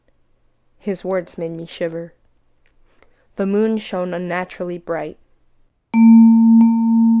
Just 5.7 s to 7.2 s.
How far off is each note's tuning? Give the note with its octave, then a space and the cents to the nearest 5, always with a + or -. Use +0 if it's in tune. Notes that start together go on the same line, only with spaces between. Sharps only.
A#3 -45
A#3 -40